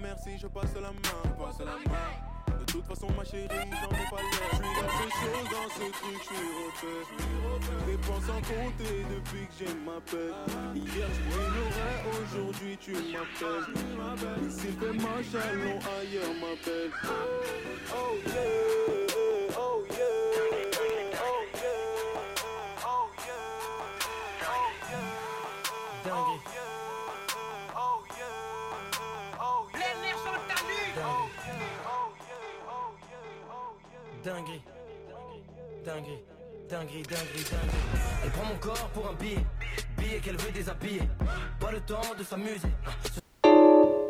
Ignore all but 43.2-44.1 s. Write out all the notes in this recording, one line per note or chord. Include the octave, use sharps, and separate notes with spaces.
D#4 F4 G#4 C#5 D5 A5